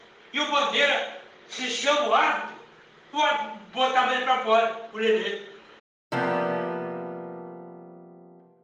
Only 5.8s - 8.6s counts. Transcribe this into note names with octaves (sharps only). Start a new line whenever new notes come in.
C3 F3 G3 A#3 B3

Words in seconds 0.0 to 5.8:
E o Bandeira se chama o árbitro, o árbitro botava ele para fora, o Lelê.